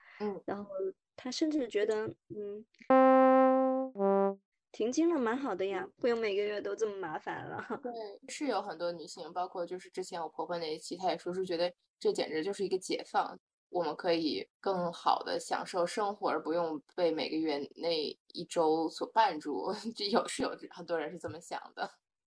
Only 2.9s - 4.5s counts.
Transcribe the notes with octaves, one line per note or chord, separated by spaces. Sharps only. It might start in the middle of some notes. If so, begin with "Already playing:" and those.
Already playing: C4
G3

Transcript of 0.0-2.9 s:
嗯，然后她甚至觉得，嗯。